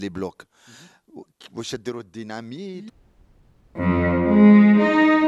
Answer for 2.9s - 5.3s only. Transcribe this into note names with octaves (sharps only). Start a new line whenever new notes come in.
F2
G#3
D#4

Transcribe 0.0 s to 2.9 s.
les blocs و- واش ديروا الديناميت